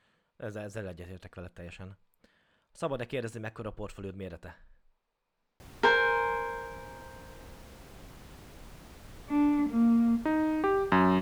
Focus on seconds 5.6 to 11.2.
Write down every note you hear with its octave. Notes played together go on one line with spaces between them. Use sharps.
A#4 C5 G#5
D4
A#3
D#4
G4
F#2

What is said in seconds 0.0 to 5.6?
Ezzel, ezzel egyetértek vele teljesen. Szabad-e kérdezni, mekkora a portfóliód mérete?